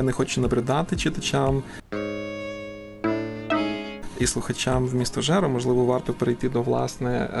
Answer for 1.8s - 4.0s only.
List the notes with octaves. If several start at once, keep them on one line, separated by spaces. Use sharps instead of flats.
G#2 C#5
A2 A3 D4 E4
G#3 C#4 D#4 G#4 E5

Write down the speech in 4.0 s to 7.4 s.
і слухачам в місто Жеро. Можливо, варто перейти до власне